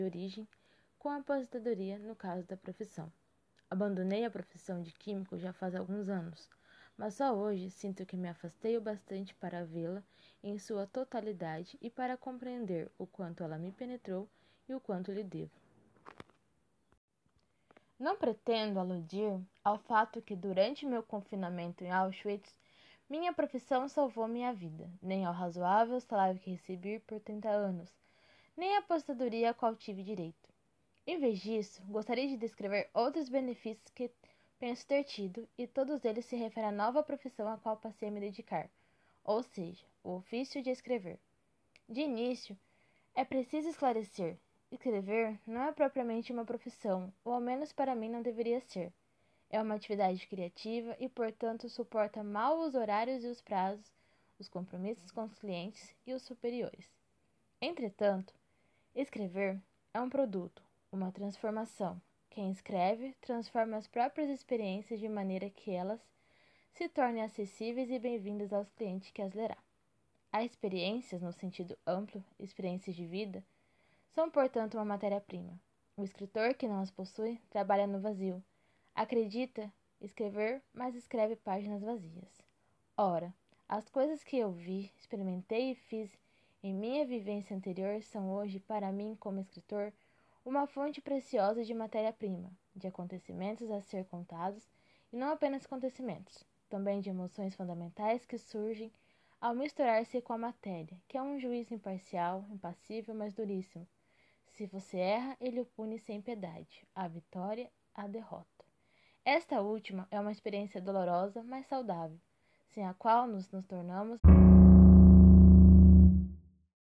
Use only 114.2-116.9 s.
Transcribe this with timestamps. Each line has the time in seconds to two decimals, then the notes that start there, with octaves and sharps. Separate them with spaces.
114.24 D#2 F#3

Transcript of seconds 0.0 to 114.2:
origem, com a aposentadoria, no caso da profissão. Abandonei a profissão de químico já faz alguns anos, mas só hoje sinto que me afastei o bastante para vê-la em sua totalidade e para compreender o quanto ela me penetrou e o quanto lhe devo. Não pretendo aludir ao fato que durante meu confinamento em Auschwitz, minha profissão salvou minha vida, nem ao razoável salário que recebi por 30 anos, nem à aposentadoria a qual tive direito. Em vez disso, gostaria de descrever outros benefícios que penso ter tido, e todos eles se referem à nova profissão a qual passei a me dedicar, ou seja, o ofício de escrever. De início, é preciso esclarecer Escrever não é propriamente uma profissão, ou ao menos para mim não deveria ser. É uma atividade criativa e, portanto, suporta mal os horários e os prazos, os compromissos com os clientes e os superiores. Entretanto, escrever é um produto, uma transformação. Quem escreve transforma as próprias experiências de maneira que elas se tornem acessíveis e bem-vindas aos clientes que as lerá. Há experiências, no sentido amplo, experiências de vida, são, portanto, uma matéria-prima. O escritor que não as possui trabalha no vazio. Acredita escrever, mas escreve páginas vazias. Ora, as coisas que eu vi, experimentei e fiz em minha vivência anterior são hoje, para mim, como escritor, uma fonte preciosa de matéria-prima, de acontecimentos a ser contados, e não apenas acontecimentos, também de emoções fundamentais que surgem ao misturar-se com a matéria, que é um juiz imparcial, impassível, mas duríssimo, se você erra, ele o pune sem piedade, a vitória, a derrota. Esta última é uma experiência dolorosa, mas saudável, sem a qual nos, nos tornamos